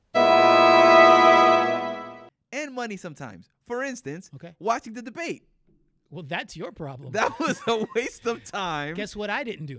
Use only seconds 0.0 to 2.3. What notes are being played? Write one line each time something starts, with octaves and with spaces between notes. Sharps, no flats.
A#2 G#3 B3 E4 E5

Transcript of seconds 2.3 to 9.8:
and money sometimes. For instance, Okay. watching the debate. well, that's your problem. That was a waste of time. Guess what I didn't do?